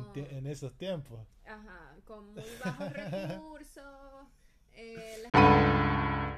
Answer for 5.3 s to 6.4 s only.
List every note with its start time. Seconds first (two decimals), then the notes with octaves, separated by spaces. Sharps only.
5.34 C#2 G2 A4 F#5 B5 D#7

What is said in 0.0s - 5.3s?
con- tie- en esos tiempos. Ajá, con muy bajos recursos, eh, la